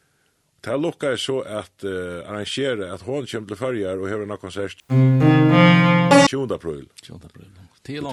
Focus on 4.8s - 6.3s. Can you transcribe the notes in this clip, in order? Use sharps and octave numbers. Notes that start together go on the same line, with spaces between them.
C3
D#3
F3
C#4